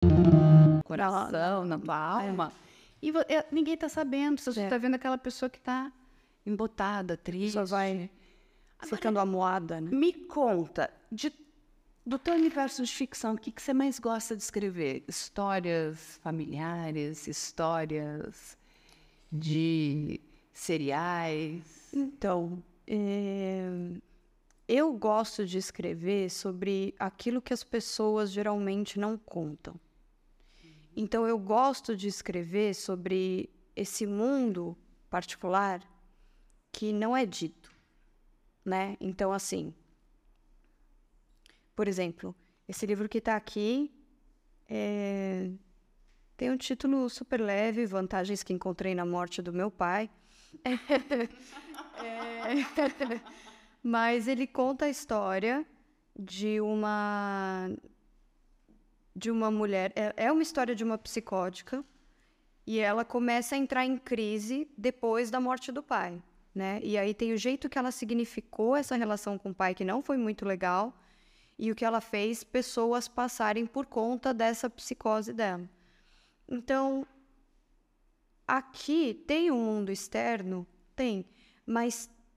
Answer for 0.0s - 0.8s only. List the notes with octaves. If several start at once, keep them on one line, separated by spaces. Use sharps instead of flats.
F2
D#3
F3
E3
D#3